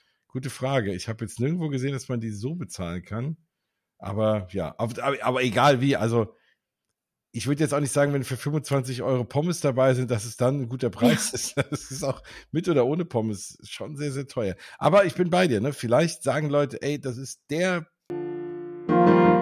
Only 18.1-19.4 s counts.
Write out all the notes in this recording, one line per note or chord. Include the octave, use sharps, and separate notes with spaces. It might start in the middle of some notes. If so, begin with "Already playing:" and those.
Already playing: D3 F3
D#3 F3 A#3 F4
D#3 G3
D#3 G3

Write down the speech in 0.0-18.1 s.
gute Frage. Ich habe jetzt nirgendwo gesehen, dass man die so bezahlen kann. Aber ja, aber, aber egal wie, also ich würde jetzt auch nicht sagen, wenn für 25 Euro Pommes dabei sind, dass es dann ein guter Preis ist. Das ist auch mit oder ohne Pommes schon sehr, sehr teuer. Aber ich bin bei dir, ne? Vielleicht sagen Leute, ey, das ist der